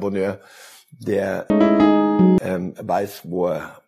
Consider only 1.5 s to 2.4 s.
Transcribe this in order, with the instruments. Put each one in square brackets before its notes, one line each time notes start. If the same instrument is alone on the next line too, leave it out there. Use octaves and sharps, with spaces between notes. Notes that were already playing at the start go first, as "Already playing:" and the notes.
Already playing: [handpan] G#3 [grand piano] A3 C#4 D#4
[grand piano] E4
[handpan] D#4 [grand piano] G#4
[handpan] F#3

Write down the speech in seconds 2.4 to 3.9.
ähm, weiß, wo er,